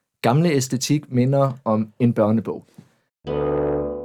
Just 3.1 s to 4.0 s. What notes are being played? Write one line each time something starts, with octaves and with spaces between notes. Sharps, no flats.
D2 B3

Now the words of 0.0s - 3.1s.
gamle æstetik minder om en børnebog.